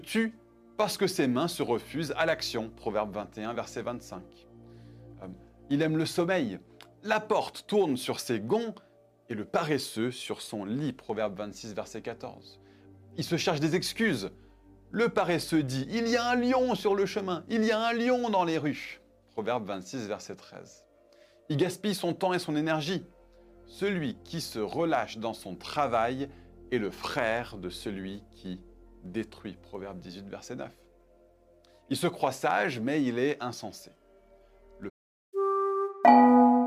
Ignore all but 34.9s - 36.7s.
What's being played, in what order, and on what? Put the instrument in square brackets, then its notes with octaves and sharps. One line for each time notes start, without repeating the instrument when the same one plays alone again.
[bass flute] G4
[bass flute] B3 [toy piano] F5 G#5